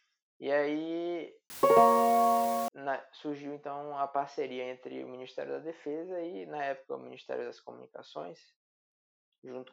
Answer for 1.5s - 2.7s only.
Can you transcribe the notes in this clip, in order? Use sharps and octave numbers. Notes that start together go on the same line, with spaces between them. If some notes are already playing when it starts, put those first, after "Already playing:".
C#5
A#4
A#3